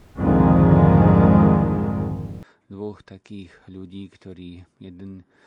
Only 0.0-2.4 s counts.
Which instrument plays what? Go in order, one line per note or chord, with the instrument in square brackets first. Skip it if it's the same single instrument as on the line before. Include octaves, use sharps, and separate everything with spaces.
[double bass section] C2 F2 G#2 D3 D#3 G#3